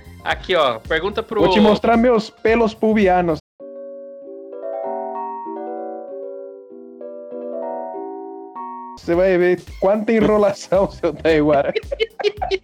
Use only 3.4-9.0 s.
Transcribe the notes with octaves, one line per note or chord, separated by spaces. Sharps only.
B3 D4 G4 C#5
C#5
C#4 E4 G4
B4 D5
C#5 E5
E5 G5
A#3 C#4 G4 F#5 A#5
A#5 C#6
A#3 E4 G4
D5 F#5
B4 D5
C#5
C#4 G4 C#5
B4
B3 E4 G4
B4 D5
B3 E4 G4 B4 D5
B4 D5
C#5 E5
F#5 A#5
C#4 E4 G4
B3 F#4 A#5 C#6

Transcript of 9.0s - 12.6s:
Você vai ver quanta enrolação, seu Taiguara.